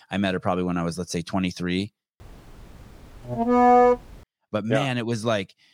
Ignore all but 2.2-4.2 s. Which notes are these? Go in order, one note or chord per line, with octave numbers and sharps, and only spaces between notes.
B2
A#3
B3